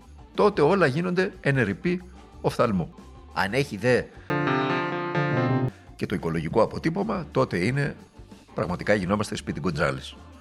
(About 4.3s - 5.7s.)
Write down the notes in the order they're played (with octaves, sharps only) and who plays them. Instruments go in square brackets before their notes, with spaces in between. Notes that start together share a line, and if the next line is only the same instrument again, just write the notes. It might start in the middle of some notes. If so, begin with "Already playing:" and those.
Already playing: [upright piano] D3 [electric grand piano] F3
[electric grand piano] C3
F3
F3
[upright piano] D3 [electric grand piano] F3
[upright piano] B2
[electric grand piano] C4
[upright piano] C3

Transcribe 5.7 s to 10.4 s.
και το οικολογικό αποτύπωμα, τότε είναι πραγματικά γινόμαστε σπίτι Γκοντζάλης.